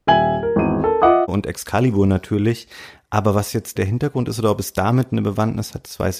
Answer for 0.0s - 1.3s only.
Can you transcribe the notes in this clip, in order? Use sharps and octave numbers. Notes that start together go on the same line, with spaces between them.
D#1 E5 G5 G#5 G#6 F#7
A#4
G#1 E2 D#7
A4 A#4
F4 D#5 E5 F#5 D6 D#6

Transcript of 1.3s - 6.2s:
und Excalibur natürlich. Aber was jetzt der Hintergrund ist oder ob es damit eine Bewandtnis hat, das weiß